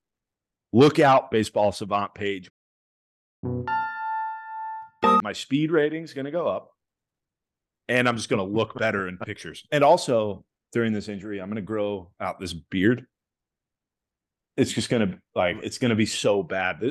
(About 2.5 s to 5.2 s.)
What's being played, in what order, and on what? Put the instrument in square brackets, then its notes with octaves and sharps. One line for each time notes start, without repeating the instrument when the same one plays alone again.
[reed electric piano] F#2 B2
[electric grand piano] A5 [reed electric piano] F6
[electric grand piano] G3 A#3 [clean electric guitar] A#4 A5 [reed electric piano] C5 E6 [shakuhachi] D#6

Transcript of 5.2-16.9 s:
My speed rating is going to go up. And I'm just going to look better in pictures. And also, during this injury, I'm going to grow out this beard. It's just going to like it's going to be so bad.